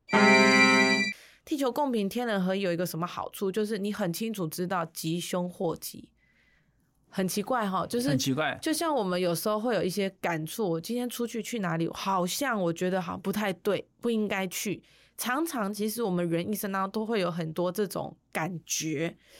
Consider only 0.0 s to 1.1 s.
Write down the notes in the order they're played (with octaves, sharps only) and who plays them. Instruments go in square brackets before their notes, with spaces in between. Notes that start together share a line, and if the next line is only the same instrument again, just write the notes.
[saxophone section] C3 [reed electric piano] G3 G#3 [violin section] B6 D7